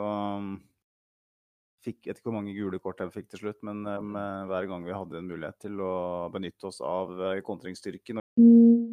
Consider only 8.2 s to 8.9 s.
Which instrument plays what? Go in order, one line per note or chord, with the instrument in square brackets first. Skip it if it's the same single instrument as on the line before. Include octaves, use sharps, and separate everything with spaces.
[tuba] A#3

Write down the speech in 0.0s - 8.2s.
og fikk, ikke hvor mange gule kort jeg fikk til slutt, men um, hver gang vi hadde en mulighet til å benytte oss av uh, kontringsstyrken,